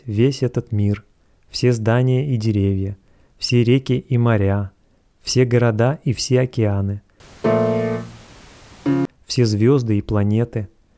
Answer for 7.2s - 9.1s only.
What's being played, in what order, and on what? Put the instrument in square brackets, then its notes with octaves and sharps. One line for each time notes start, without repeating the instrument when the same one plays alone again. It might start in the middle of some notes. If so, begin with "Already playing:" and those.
[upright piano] A#2 F3 A3
C#3 F3